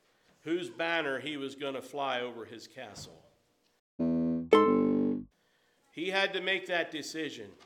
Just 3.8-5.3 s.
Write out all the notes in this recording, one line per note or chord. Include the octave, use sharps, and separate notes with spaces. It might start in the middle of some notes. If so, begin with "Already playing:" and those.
E2
G#2 A4 C6
G1